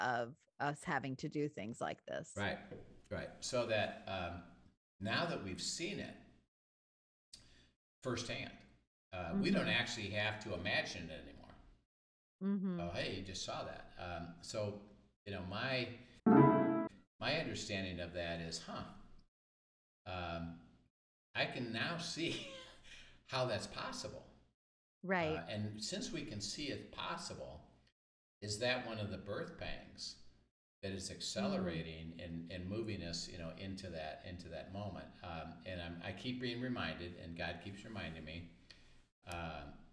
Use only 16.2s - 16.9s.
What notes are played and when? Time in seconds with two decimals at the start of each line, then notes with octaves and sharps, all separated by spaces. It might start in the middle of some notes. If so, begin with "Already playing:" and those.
16.26 A3
16.32 C#3
16.37 E4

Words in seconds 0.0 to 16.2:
of us having to do things like this. Right, right. So that um, now that we've seen it firsthand, uh, we don't Mhm. actually have to imagine it anymore. Mm-hmm. Oh, hey, you just saw that. Um, so you know, my